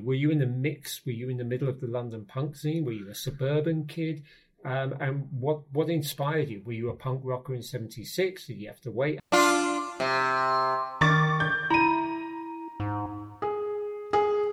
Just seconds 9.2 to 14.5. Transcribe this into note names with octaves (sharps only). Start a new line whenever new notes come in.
D4 F4
C3
D#3 C#6 D6 A6
G6
E4 A#5 D#7
G#2
G#4
G#4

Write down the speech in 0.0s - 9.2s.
Were you in the mix? Were you in the middle of the London punk scene? Were you a suburban kid? Um, and what what inspired you? Were you a punk rocker in '76? Did you have to wait?